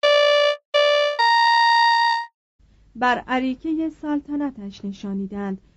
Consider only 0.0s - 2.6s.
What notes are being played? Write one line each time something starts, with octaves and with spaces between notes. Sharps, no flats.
D5
D5
A#5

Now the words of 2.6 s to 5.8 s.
بر اریکه سلطنتش نشانیدند